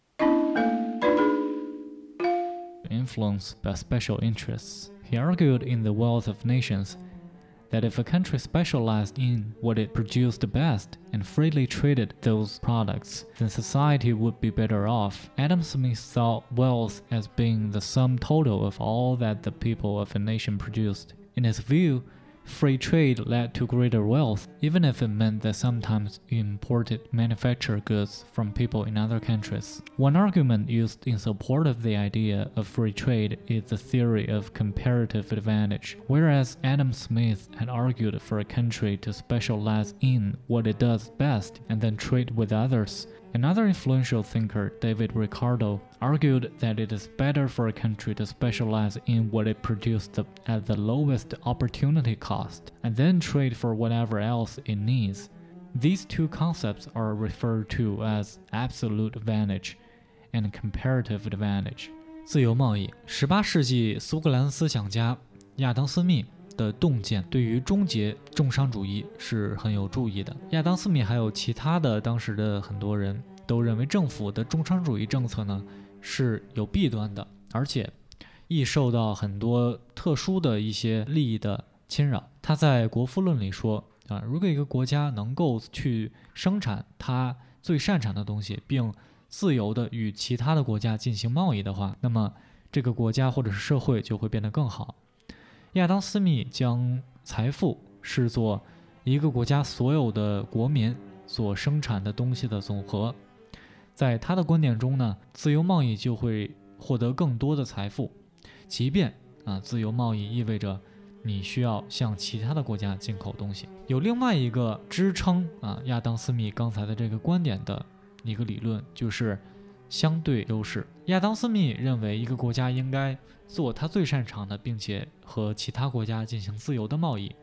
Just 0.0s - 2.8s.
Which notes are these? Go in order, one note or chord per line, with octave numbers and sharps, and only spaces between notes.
B3 C#4 D4 E4 D#5
A3 A#3 A4 F5
D4 D#4 F4 B4 D5 B5
D4 G#4 B5
F4 F5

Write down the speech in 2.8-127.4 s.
influence by special interests. He argued in The Wealth of Nations that if a country specialized in what it produced the best and freely traded those products, then society would be better off. Adam Smith saw wealth as being the sum total of all that the people of a nation produced. In his view, Free trade led to greater wealth, even if it meant that sometimes you imported manufactured goods from people in other countries. One argument used in support of the idea of free trade is the theory of comparative advantage. Whereas Adam Smith had argued for a country to specialize in what it does best and then trade with others, Another influential thinker, David Ricardo, argued that it is better for a country to specialize in what it produced at the lowest opportunity cost and then trade for whatever else it needs. These two concepts are referred to as absolute advantage and comparative advantage。自由贸易。十八世纪苏格兰思想家亚当·斯密的洞见对于终结重商主义是很有注意的。亚当·斯密还有其他的当时的很多人都认为政府的重商主义政策呢是有弊端的，而且易受到很多特殊的一些利益的侵扰。他在《国富论》里说啊，如果一个国家能够去生产它最擅长的东西，并自由的与其他的国家进行贸易的话，那么这个国家或者是社会就会变得更好。亚当·斯密将财富视作一个国家所有的国民所生产的东西的总和，在他的观点中呢，自由贸易就会获得更多的财富，即便啊，自由贸易意味着你需要向其他的国家进口东西。有另外一个支撑啊，亚当·斯密刚才的这个观点的。一个理论就是相对优势。亚当·斯密认为，一个国家应该做他最擅长的，并且和其他国家进行自由的贸易。